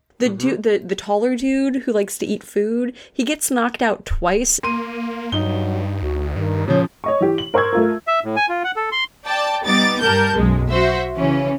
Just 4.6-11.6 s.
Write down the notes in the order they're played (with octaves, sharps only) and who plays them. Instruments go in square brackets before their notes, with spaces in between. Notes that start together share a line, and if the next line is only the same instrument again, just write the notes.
[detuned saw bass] A#3 [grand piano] C6 D#7
[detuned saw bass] G2 [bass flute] F#3 [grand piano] D#4 G7
[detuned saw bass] D2 [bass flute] F#4
[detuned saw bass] G2 [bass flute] D#3
[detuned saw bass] A#2 [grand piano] C#3 F3 [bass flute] C#5
[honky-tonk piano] C#5 D#5 C#6
E3 G4
F#7
A#4 C5 C#6 E6 G#6
A3 F4 A#4
[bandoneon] E5
A2
G#5
F4
F#5
A4
C6
[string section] D5 G5 A5
G3 B3 D#4 D6 A6
G2 G3 A#4 A5 G6
B1 F#2 G#3
F#4 C5 E5
C#3 E3 C#4